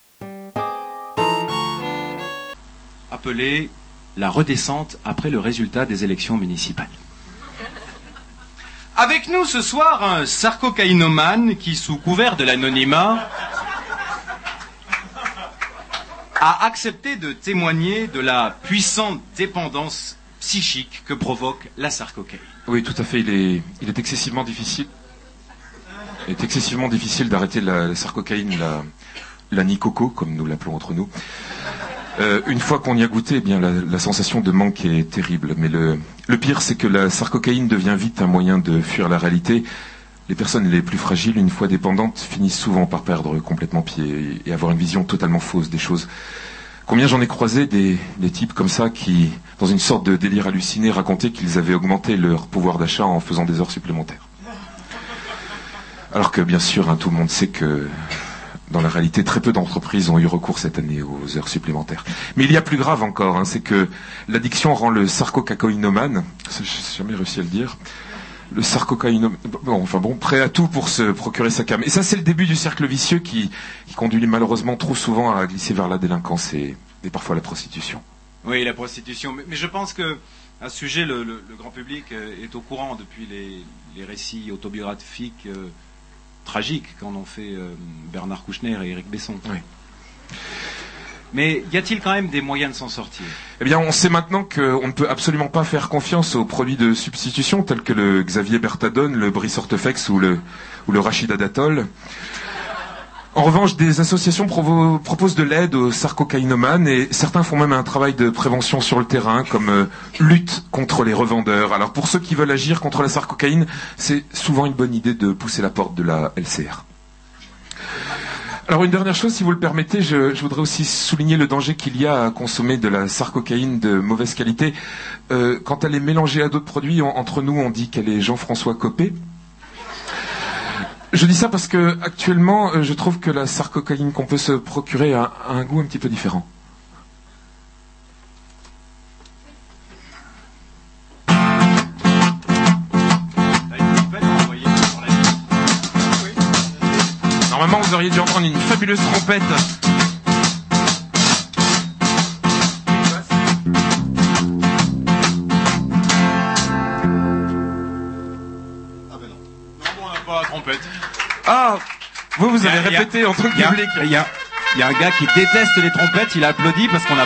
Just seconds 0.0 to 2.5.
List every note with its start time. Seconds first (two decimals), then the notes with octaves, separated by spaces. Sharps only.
0.21 G3
0.56 C4 G#4 D#5 D6
1.17 E3 F3 D#4 A4 A#5 C6
1.48 D2 A#5 C#6
1.80 B3 D4
2.19 C#5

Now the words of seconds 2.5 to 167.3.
appelé la redescente après le résultat des élections municipales. Avec nous ce soir, un sarcocaïnomane qui, sous couvert de l'anonymat, a accepté de témoigner de la puissante dépendance psychique que provoque la sarcocaïne. Oui, tout à fait. Il est, excessivement difficile. Il est excessivement difficile d'arrêter la, la sarcocaïne, la, nicoco, comme nous l'appelons entre nous. Euh, une fois qu'on y a goûté, eh bien la, la sensation de manque est terrible. Mais le, le pire, c'est que la sarcocaïne devient vite un moyen de fuir la réalité. Les personnes les plus fragiles, une fois dépendantes, finissent souvent par perdre complètement pied et avoir une vision totalement fausse des choses. Combien j'en ai croisé des, types comme ça qui, dans une sorte de délire halluciné, racontaient qu'ils avaient augmenté leur pouvoir d'achat en faisant des heures supplémentaires. Alors que bien sûr, hein, tout le monde sait que dans la réalité, très peu d'entreprises ont eu recours cette année aux heures supplémentaires. Mais il y a plus grave encore, hein, c'est que l'addiction rend le sarcocacoïnomane, je n'ai jamais réussi à le dire, le sarcocaïnomane, bon, enfin bon, prêt à tout pour se procurer sa cam. Et ça, c'est le début du cercle vicieux qui, qui conduit malheureusement trop souvent à glisser vers la délinquance et, et parfois la prostitution. Oui, la prostitution. Mais, mais je pense que à ce sujet, le, le- le grand public euh, est au courant depuis les, les récits autobiographiques euh, tragiques qu'en ont fait euh, Bernard Kouchner et Éric Besson. Mais y a-t-il quand même des moyens de s'en sortir? Eh bien, on sait maintenant qu'on ne peut absolument pas faire confiance aux produits de substitution tels que le Xavier Bertadone, le Brisortefex ou le, ou le Rachidadatol. En revanche, des associations proposent de l'aide aux sarcocaïnomanes et certains font même un travail de prévention sur le terrain comme euh, lutte contre les revendeurs. Alors pour ceux qui veulent agir contre la sarcocaïne, c'est souvent une bonne idée de pousser la porte de la LCR. Alors une dernière chose, si vous le permettez, je, voudrais aussi souligner le danger qu'il y a à consommer de la sarcocaïne de mauvaise qualité. Euh, quand elle est mélangée à d'autres produits, entre nous, on dit qu'elle est Jean-François Copé. Je dis ça parce que actuellement, euh, je trouve que la sarcocaïne qu'on peut se procurer a un goût un petit peu différent. Normalement, vous auriez dû entendre une fabuleuse trompette. Pas la trompette. Ah Vous, vous avez répété en tant que public. Il y a, il y a un gars qui déteste les trompettes, il a applaudi parce qu'on n'a